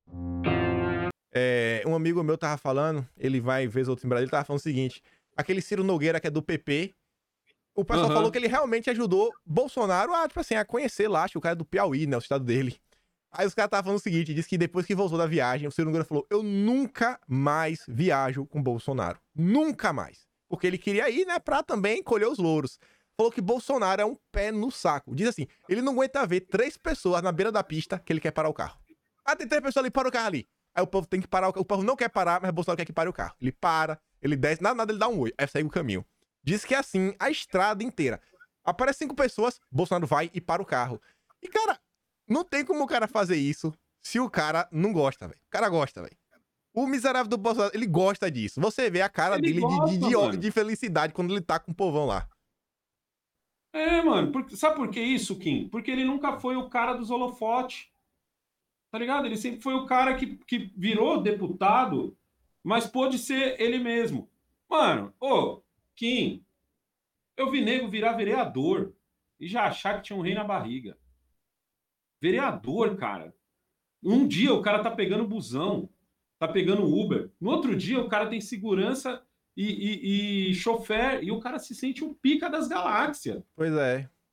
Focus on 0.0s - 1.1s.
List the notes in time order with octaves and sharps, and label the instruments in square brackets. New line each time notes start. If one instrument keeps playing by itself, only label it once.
[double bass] F2
[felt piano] A1 [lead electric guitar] F3